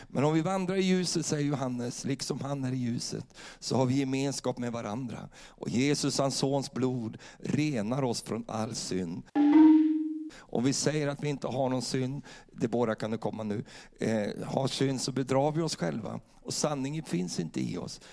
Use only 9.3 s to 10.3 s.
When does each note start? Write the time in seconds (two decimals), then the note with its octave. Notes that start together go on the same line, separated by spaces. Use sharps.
9.36 D4
9.52 D#4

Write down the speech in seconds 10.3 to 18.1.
Om vi säger att vi inte har någon synd, det båda kan det komma nu, eh, har synd så bedrar vi oss själva. Och sanningen finns inte i oss.